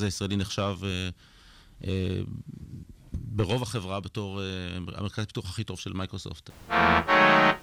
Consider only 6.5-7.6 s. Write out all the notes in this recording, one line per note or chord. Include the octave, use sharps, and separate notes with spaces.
E2 F3 A3 A#3
D#3 F#3 G#3 A3 D#4 C#5